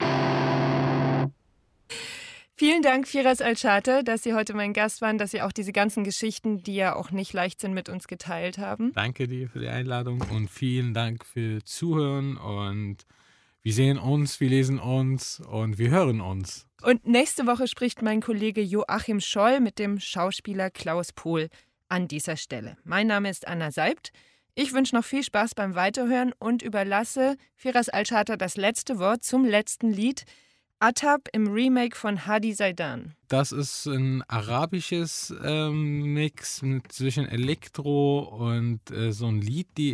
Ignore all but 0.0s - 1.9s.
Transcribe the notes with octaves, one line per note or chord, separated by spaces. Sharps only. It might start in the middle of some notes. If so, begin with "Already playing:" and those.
C#3 C4 D4 E4 F4 G4